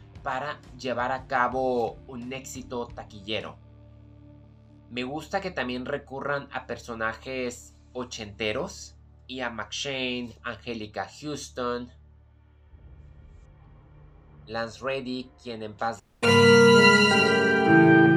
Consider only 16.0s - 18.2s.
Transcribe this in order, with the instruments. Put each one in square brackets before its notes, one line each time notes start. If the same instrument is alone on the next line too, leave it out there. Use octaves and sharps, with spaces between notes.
[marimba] G#2 C#3 G3 [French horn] A#3 [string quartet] B5 F6
[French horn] G#3
[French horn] F#2 [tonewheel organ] A3 G4 G5
[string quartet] A2 [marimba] C#3 E3 E4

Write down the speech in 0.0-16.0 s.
para llevar a cabo un éxito taquillero. Me gusta que también recurran a personajes ochenteros y a McShane, Angelica Houston, Lance Reddy, quien en paz